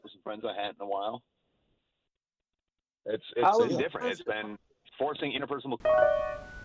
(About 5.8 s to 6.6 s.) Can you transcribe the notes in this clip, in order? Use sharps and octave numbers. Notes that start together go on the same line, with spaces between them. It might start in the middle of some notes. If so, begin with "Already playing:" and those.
D5 D#5 F#5 C#6 F#6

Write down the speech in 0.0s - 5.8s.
with some friends I hadn't in a while. It's it's been different. It's been forcing interpersonal